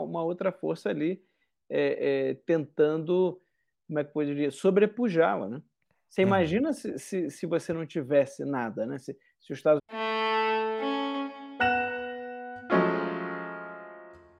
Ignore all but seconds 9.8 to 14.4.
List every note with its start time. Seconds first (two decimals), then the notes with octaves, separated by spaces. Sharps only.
9.92 A3
10.80 C#4
11.60 B3 F#5 F#6 A#6 E7
12.70 F3 F#3 G#3 A3 C#4 F4